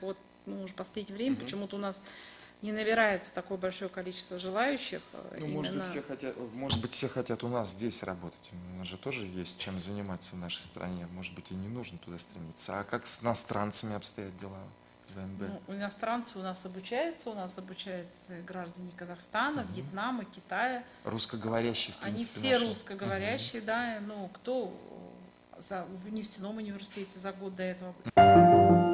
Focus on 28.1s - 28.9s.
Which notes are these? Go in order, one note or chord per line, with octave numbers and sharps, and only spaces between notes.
G2 F5
F3
G2
F3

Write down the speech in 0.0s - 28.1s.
Вот ну, уже в последнее время угу. почему-то у нас не набирается такое большое количество желающих. Э, ну, именно... может, быть, все хотят, может быть, все хотят у нас здесь работать. У нас же тоже есть чем заниматься в нашей стране. Может быть, и не нужно туда стремиться. А как с иностранцами обстоят дела? ВНБ? Ну, иностранцы у нас обучаются, у нас обучаются граждане Казахстана, угу. Вьетнама, Китая. Русскоговорящие, в принципе, Они все наши. русскоговорящие, угу. да, ну, кто за, в нефтяном университете за год до этого угу.